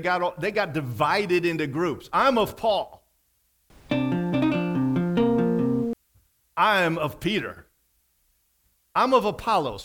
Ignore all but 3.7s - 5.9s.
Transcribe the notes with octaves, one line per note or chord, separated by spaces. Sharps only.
C3 D4
F3
C3 D4
D#4
F3 D4
C3
F3
C3 A#3
F3
C3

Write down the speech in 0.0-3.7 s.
got all, they got divided into groups. I'm of Paul.